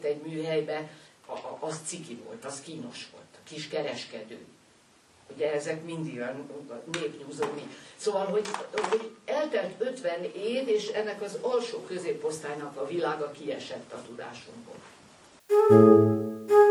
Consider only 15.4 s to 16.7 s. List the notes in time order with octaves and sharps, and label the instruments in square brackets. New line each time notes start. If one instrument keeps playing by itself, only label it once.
[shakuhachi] G#4
A4
[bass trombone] A2 [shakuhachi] G#4
[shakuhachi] G#4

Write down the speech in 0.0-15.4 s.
egy műhelybe, az ciki volt, az kínos volt. A kis kereskedő. Ugye ezek mind ilyen népnyúzómi. Szóval, hogy, hogy eltelt 50 év, és ennek az alsó középosztálynak a világa kiesett a tudásunkból.